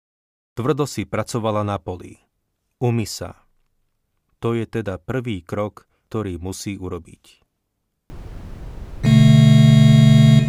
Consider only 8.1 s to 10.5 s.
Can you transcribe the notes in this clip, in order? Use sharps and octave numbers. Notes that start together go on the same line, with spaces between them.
B2 D3 A3